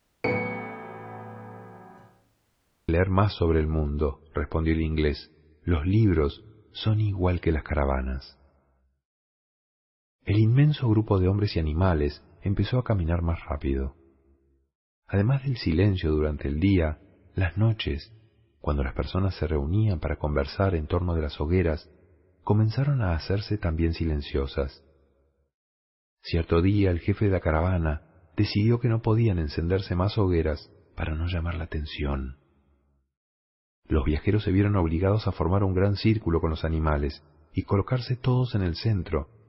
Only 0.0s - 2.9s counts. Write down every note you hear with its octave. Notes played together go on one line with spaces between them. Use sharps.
A1 F#3 A3 B3 G5 C#7